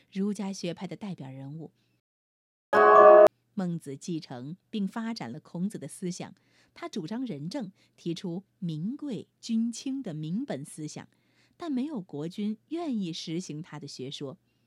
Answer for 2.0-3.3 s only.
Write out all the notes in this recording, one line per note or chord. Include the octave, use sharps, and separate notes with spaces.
G#3 F#4 D5 E5
F4 D#5 D6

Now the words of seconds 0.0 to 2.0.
儒家学派的代表人物。